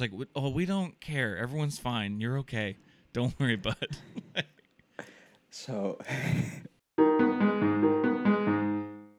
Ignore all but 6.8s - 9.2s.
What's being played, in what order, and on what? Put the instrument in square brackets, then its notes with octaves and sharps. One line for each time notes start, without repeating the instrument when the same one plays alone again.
[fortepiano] D#3
B3
G#3
G#2
D#3
B3
G#3
G#2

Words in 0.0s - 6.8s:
like, oh, we don't care. Everyone's fine. You're okay. Don't worry, bud. So